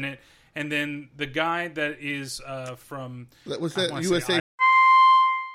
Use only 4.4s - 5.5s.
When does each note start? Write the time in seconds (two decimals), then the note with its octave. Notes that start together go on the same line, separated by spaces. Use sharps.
4.61 C6